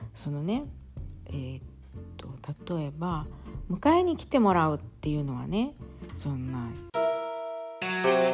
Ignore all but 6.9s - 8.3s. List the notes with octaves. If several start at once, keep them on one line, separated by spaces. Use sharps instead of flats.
E4 A#4
F#3
C3 G4 G5